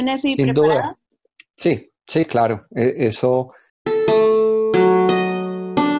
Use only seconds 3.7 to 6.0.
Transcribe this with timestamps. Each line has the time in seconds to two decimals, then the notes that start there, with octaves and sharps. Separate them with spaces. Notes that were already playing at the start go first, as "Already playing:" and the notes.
3.86 A4
4.08 A3
4.74 F#3
5.09 D#5
5.77 D4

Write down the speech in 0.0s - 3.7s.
en eso y sin Duda. Sí, sí, claro. E, eso,